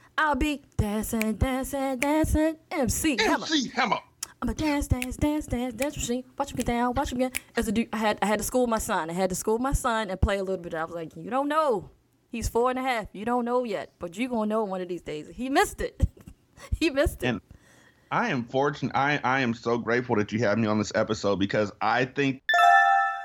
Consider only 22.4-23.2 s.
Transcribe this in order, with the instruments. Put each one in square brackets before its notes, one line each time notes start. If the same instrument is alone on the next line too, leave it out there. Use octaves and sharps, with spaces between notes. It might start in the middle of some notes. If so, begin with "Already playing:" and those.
[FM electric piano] A6
F5
E6
G5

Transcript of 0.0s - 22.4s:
I'll be dancing, dancing, dancing. MC Hammer. MC Hammer. I'm a dance, dance, dance, dance, dance machine. Watch him get down, watch him get. As a dude, I had I had to school my son. I had to school my son and play a little bit. I was like, you don't know. He's four and a half. You don't know yet, but you gonna know one of these days. He missed it. he missed it. And I am fortunate. I, I am so grateful that you have me on this episode because I think